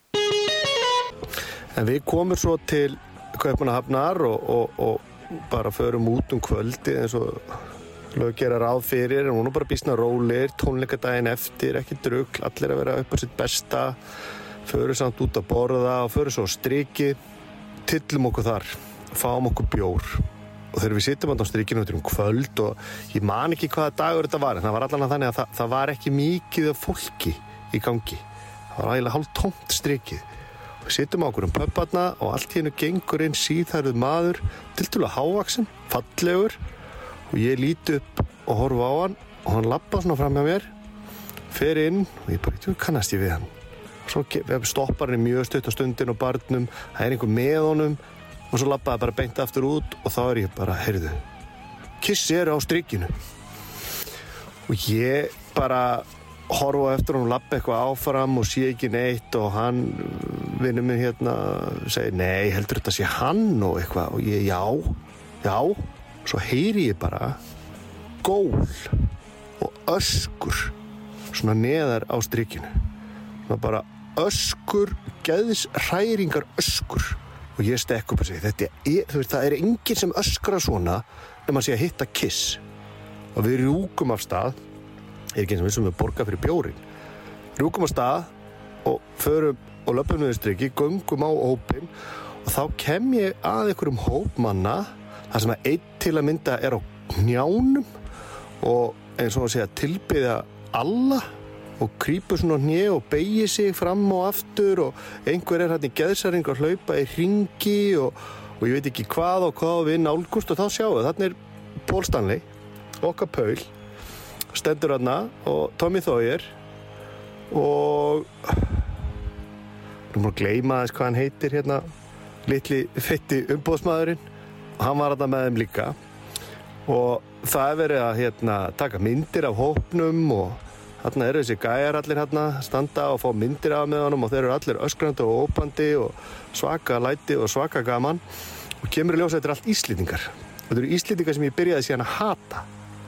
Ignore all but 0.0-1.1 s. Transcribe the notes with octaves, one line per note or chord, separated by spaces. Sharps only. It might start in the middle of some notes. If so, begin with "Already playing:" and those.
G#4
G#4
D#5
C#5
A#4
B4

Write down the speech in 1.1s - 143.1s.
en við komum svo til Kaupanahafnar og, og, og bara förum út um kvöldi eins og lög gera ráð fyrir en hún er bara bísna rólir, tónleikadaginn eftir ekki drugl, allir að vera upp á sitt besta förum samt út að borða og förum svo á striki tillum okkur þar, fáum okkur bjór. Og þegar við sittum á strikinu út um kvöld og ég man ekki hvaða dagur þetta var en það var allan að þannig að það, það var ekki mikið af fólki í gangi. Það var eiginlega hálf tómt strikið. Við sittum á okkur um pöpparna og allt í hennu gengur inn síðhærið maður til til að hávaksin, fallegur og ég líti upp og horfa á hann og hann lappa svona fram með mér fer inn og ég bara, þú kannast ég við hann? Svo stoppar hann í mjög stutt á stundin og barnum, það er einhver með honum og svo lappaði bara beint aftur út og þá er ég bara, heyrðu kissi eru á strikinu. Og ég bara horfa eftir hann og lappa eitthvað áfram og sé ekki neitt og hann vinnur minn hérna segir, nei, heldur þetta sé hann og eitthvað. Og ég, já, já svo heyri ég bara gól og öskur svona neðar á strikinu. Svona bara öskur geðs hræringar öskur. Og ég stekk upp og segi þetta er, veist, það er enginn sem öskra svona ef maður sé að hitta kiss. Og við rjúkum af stað er ekki eins og við sem við borga fyrir bjórin rjúkum af stað og förum og löpum við striki, göngum á hópin og þá kem ég að einhverjum hópmanna þar sem að einn til að mynda er á njánum og eins og að segja tilbyðja alla og krýpur svona hnið og beigir sig fram og aftur og einhver er hann í geðsaring að hlaupa í ringi og, og ég veit ekki hvað og hvað og við nálgust og þá sjáum við, þarna er Pól Stanley, okkar Paul stendur hann og Tommy Thoyer og nú múið að gleyma aðeins hvað hann heitir hérna litli fetti umbóðsmaðurinn og hann var hann með þeim líka. Og það er verið að hérna, taka myndir af hópnum og þarna eru þessi gæjar allir hérna standa og fá myndir af með honum og þeir eru allir öskrandi og ópandi og svaka læti og svaka gaman. Og kemur í ljósa þetta er allt íslýtingar þetta eru íslýtingar sem ég byrjaði síðan að hata.